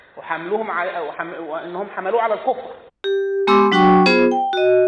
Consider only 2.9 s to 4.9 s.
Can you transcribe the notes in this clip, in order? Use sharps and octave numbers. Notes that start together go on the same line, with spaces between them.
G4
G#3 B3 G4 C6 D6 E6
F#3 D4 F#4 G5 C#6
B3 F4 G#4 C5
G5
F#4 D#5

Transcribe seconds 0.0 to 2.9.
وحملوهم على وإنهم حملوه على الكفر